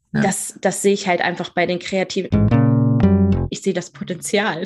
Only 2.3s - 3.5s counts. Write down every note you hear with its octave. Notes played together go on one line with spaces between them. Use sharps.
A1 G#2
A#2 C#3
F#2 G3
F1